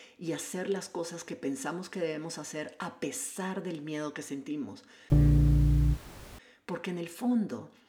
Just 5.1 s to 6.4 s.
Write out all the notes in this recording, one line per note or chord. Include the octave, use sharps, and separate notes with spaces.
A#1 D3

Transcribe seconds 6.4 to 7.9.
Porque en el fondo,